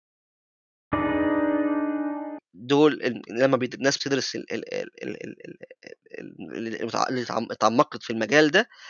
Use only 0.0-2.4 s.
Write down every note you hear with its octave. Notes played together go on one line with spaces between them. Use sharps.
D4 D#4 G#4 B4 D5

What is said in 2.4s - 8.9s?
دول لما الناس بتدرس ال- ال- ال- ال- ال- ال- ال- اللي اتعمقت في المجال ده